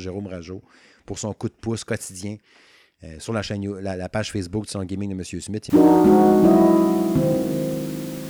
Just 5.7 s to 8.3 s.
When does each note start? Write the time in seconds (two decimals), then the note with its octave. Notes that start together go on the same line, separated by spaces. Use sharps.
5.72 F3 D4 D#4 F#4 A#4
6.04 G#3 C4 F#4
6.42 F#3 E4 D#5
7.15 D#3 C4